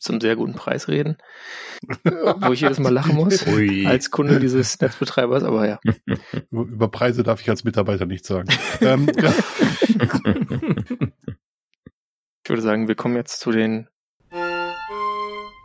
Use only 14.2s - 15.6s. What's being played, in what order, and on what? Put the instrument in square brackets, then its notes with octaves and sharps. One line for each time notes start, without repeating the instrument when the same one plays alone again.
[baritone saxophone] F3 [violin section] A5 F6
[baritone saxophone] G#3 [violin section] C6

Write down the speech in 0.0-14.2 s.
zum sehr guten Preis reden. Wo ich jedes Mal lachen muss. Ui. Als Kunde dieses Netzbetreibers, aber ja. Über Preise darf ich als Mitarbeiter nicht sagen. ähm. Ich würde sagen, wir kommen jetzt zu den